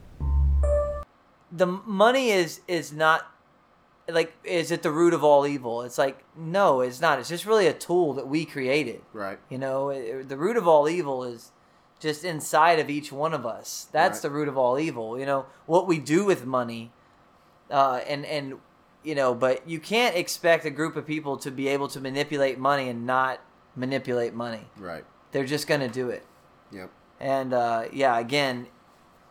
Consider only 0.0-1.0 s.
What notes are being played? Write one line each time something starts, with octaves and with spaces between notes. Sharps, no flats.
C#2
D5